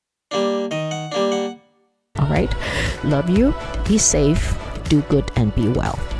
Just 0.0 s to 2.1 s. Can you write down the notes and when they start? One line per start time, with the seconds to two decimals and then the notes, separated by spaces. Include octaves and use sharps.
0.31 G3 A#3 D4
0.71 D#3 D#5
0.91 F#5
1.12 G3 A#3 D4
1.32 F#5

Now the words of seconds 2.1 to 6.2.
All right? Love you. Be safe. Do good and be well.